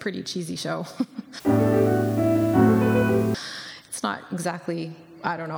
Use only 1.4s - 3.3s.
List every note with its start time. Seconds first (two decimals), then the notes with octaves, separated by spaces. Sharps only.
1.45 A2 G3 B3 D4 G4
1.59 A4
1.72 G4
1.86 F#4
2.17 E4
2.35 E4
2.53 A2 F#3 A3 C4 F#4
2.68 A4
2.81 B4
2.95 B4
3.08 G4